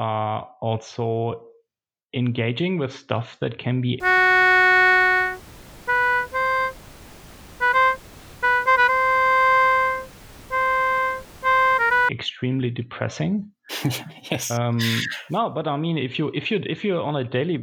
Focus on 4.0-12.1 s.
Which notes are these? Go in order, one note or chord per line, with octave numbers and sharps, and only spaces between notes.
F#4
B4
C5
B4
C5
B4
C5
B4
C5
C5
C5
A#4
B4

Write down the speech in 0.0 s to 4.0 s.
are also engaging with stuff that can be